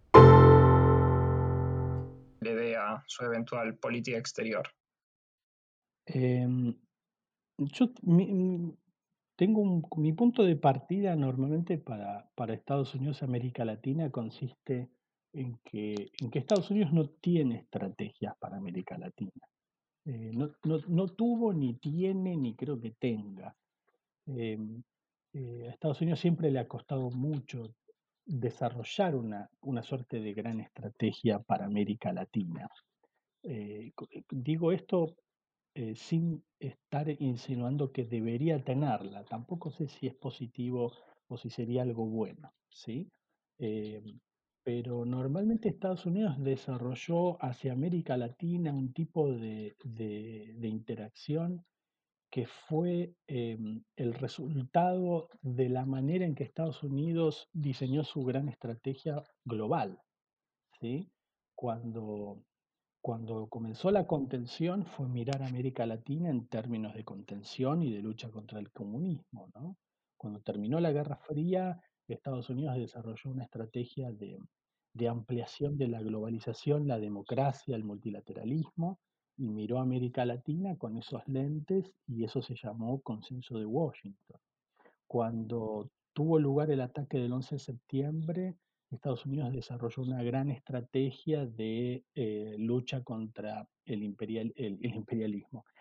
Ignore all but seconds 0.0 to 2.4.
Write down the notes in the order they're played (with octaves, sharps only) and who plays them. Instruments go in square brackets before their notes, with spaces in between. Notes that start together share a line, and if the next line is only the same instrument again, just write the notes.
[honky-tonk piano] F1 A4 C6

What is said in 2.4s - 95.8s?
le dé a su eventual política exterior? Em, yo tengo mi punto de partida normalmente para, para Estados Unidos y América Latina consiste en que, en que Estados Unidos no tiene estrategias para América Latina. Eh, no, tuvo, ni tiene, ni creo que tenga. Em, eh, a Estados Unidos siempre le ha costado mucho desarrollar una, una suerte de gran estrategia para América Latina. Eh, digo esto sin estar insinuando que debería tenerla. Tampoco sé si es positivo o si sería algo bueno. ¿sí? Pero normalmente Estados Unidos desarrolló hacia América Latina un tipo de, interacción que fue em, el resultado de la manera en que Estados Unidos diseñó su gran estrategia global. ¿sí? Cuando, cuando comenzó la contención fue mirar a América Latina en términos de contención y de lucha contra el comunismo. ¿no? Cuando terminó la Guerra Fría, Estados Unidos desarrolló una estrategia de, ampliación de la globalización, la democracia, el multilateralismo, y miró a América Latina con esos lentes y eso se llamó Consenso de Washington. Cuando tuvo lugar el ataque del 11 de septiembre, Estados Unidos desarrolló una gran estrategia de eh, lucha contra el, imperial, el, imperialismo,